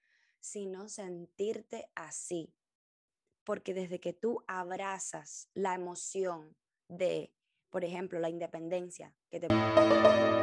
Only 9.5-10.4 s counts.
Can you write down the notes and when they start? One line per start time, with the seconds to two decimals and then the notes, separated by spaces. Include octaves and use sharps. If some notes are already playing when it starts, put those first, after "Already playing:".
Already playing: A2 D#5
9.77 D#5
9.91 D5
10.05 D#5